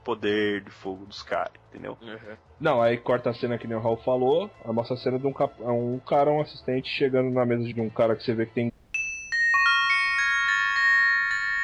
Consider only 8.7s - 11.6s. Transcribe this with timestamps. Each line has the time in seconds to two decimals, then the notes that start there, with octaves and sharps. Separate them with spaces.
8.94 E7
9.32 A#6
9.54 C#6
9.66 F6
9.90 C#7
10.18 G#6
10.48 A6
10.76 A#6
11.31 A6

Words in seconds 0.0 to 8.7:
poder de fogo dos caras, entendeu? Não, aí corta a cena que nem o Raul falou, a cena de um, cap- um cara, um assistente, chegando na mesa de um cara que você vê que tem